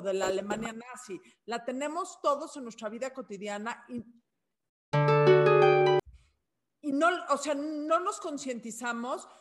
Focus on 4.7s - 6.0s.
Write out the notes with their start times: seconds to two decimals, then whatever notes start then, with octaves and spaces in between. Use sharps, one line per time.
4.93 D3
5.08 A4
5.27 F#4
5.46 G#4
5.62 G5
5.86 B5